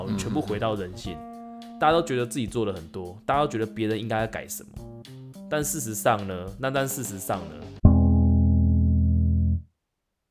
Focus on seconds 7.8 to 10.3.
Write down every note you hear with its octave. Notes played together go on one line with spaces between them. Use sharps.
E2 B2 G#3 C4